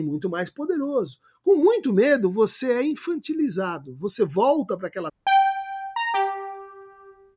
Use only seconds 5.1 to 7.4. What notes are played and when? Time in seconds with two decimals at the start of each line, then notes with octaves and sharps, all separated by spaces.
5.27 G5
5.96 A#5
6.14 G4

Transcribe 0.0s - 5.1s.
muito mais poderoso. Com muito medo, você é infantilizado. Você volta para aquela